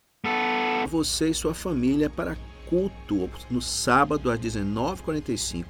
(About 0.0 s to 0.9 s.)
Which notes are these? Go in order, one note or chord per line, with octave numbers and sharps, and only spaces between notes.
B3 A4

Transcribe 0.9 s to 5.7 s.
você e sua família para culto no sábado às 19h45